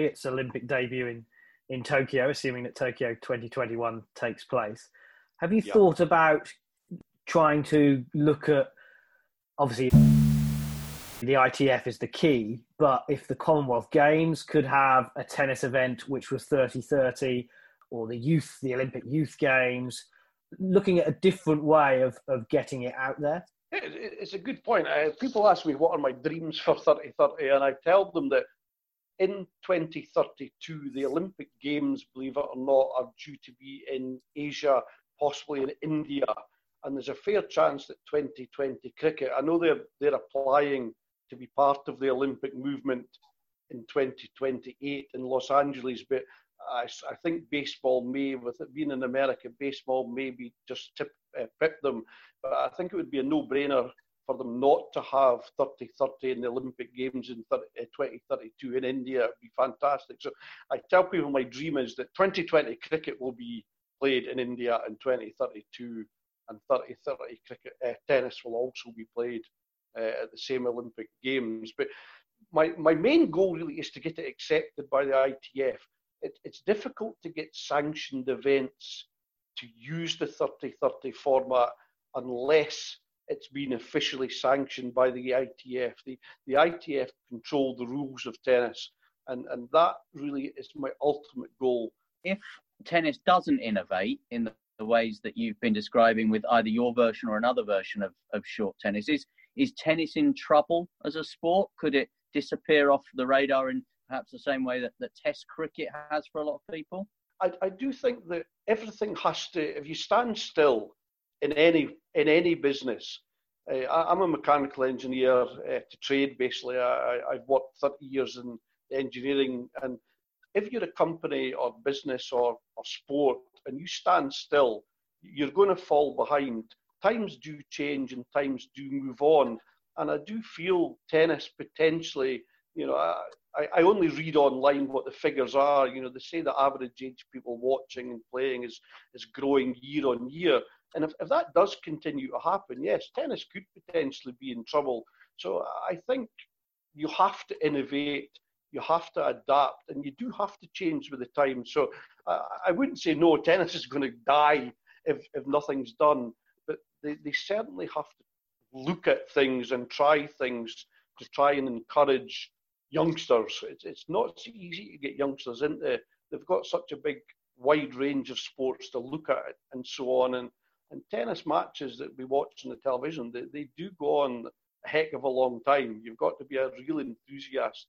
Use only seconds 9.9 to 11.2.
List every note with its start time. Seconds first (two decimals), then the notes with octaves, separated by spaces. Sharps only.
9.92 C#2 D3 A3